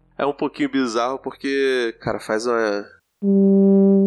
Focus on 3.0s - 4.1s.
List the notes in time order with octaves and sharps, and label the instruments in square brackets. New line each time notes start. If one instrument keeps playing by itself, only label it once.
[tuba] G3